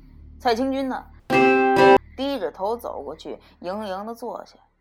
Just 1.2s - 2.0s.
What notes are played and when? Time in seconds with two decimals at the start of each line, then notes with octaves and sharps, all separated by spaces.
1.30 C4 G4 C5
1.76 G3 C4 G4 C5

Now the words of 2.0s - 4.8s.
低着头走过去，盈盈的坐下，